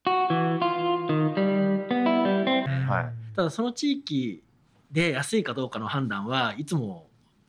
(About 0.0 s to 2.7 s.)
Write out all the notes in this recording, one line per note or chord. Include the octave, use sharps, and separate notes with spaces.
F#4
E3
F4
D#3
G3
B3
E4
G3
C4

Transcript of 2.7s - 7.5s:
ええはい。ただその地域で安いかどうかの判断はいつも